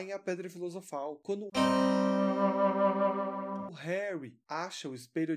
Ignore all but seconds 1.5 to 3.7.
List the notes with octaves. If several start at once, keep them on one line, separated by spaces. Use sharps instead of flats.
G3 C4 D#4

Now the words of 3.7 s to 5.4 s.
Harry acha o espelho